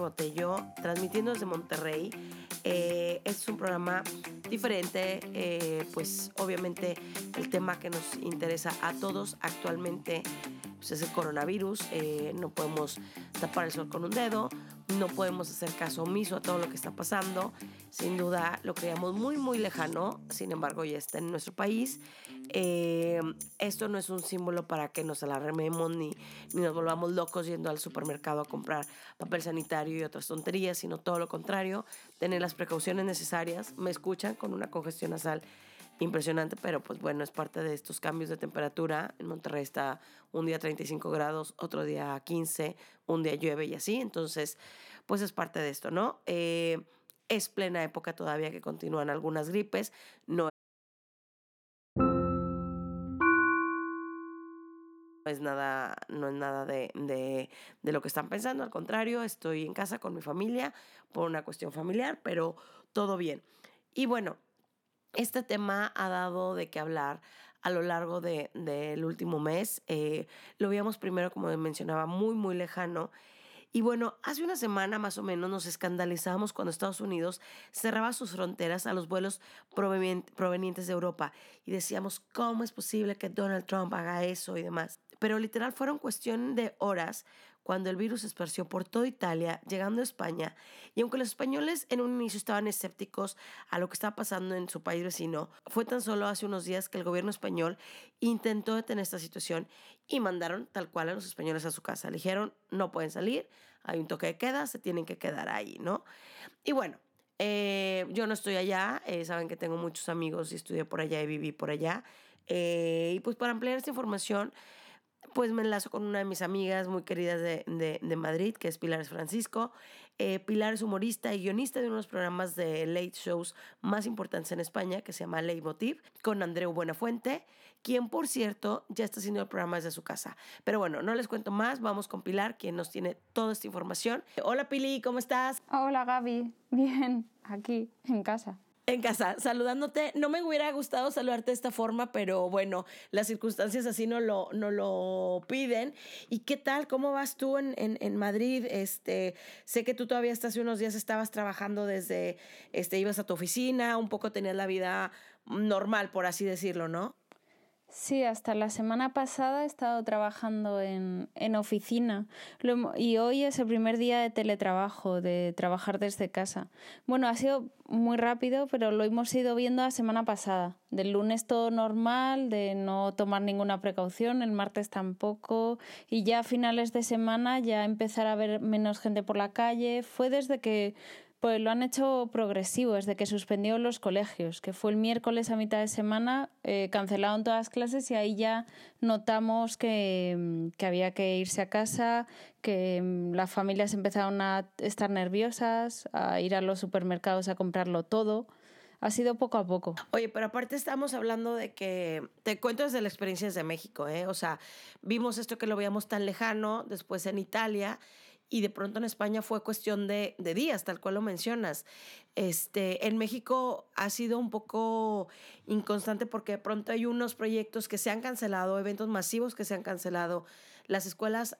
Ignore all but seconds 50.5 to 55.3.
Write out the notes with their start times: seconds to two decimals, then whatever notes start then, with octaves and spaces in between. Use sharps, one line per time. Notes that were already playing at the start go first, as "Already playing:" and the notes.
51.96 C2 F2 F3 C4 E6
53.20 E4 C6 C#6 F#6 D7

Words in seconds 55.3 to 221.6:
es nada, no es nada de, de, de lo que están pensando, al contrario, estoy en casa con mi familia por una cuestión familiar, pero todo bien. Y bueno, este tema ha dado de qué hablar a lo largo del de, último mes. Eh, lo veíamos primero, como mencionaba, muy, muy lejano. Y bueno, hace una semana más o menos nos escandalizamos cuando Estados Unidos cerraba sus fronteras a los vuelos provenientes de Europa y decíamos, ¿cómo es posible que Donald Trump haga eso y demás? Pero literal fueron cuestión de horas cuando el virus se esparció por toda Italia, llegando a España, y aunque los españoles en un inicio estaban escépticos a lo que estaba pasando en su país vecino, fue tan solo hace unos días que el gobierno español intentó detener esta situación y mandaron tal cual a los españoles a su casa. Le dijeron, no pueden salir, hay un toque de queda, se tienen que quedar ahí, ¿no? Y bueno, eh, yo no estoy allá, eh, saben que tengo muchos amigos y estudié por allá y viví por allá. Eh, y pues para ampliar esta información, pues me enlazo con una de mis amigas muy queridas de, de, Madrid, que es Pilar Francisco. Eh, Pilar es humorista y guionista de unos programas de late shows más importantes en España, que se llama Leitmotiv, con Andreu Buenafuente, quien, por cierto, ya está haciendo el programa desde su casa. Pero bueno, no les cuento más, vamos con Pilar, quien nos tiene toda esta información. Hola Pili, ¿cómo estás? Hola Gaby, bien, aquí, en casa en casa, saludándote. No me hubiera gustado saludarte de esta forma, pero bueno, las circunstancias así no lo, no lo piden. ¿Y qué tal? ¿Cómo vas tú en, en, Madrid? Este, sé que tú todavía hasta hace unos días estabas trabajando desde, este, ibas a tu oficina, un poco tenías la vida normal, por así decirlo, ¿no? Sí, hasta la semana pasada he estado trabajando en, en oficina y hoy es el primer día de teletrabajo, de trabajar desde casa. Bueno, ha sido muy rápido, pero lo hemos ido viendo la semana pasada. Del lunes todo normal, de no tomar ninguna precaución, el martes tampoco, y ya a finales de semana ya empezar a ver menos gente por la calle. Fue desde que pues lo han hecho progresivo, desde que suspendió los colegios, que fue el miércoles a mitad de semana, eh, cancelaron todas las clases y ahí ya notamos que, que había que irse a casa, que mm, las familias empezaron a estar nerviosas, a ir a los supermercados a comprarlo todo. Ha sido poco a poco. Oye, pero aparte estamos hablando de que, te cuento desde la experiencia de México, ¿eh? O sea, vimos esto que lo veíamos tan lejano, después en Italia, y de pronto en España fue cuestión de, días, tal cual lo mencionas. Este, en México ha sido un poco inconstante porque de pronto hay unos proyectos que se han cancelado, eventos masivos que se han cancelado. Las escuelas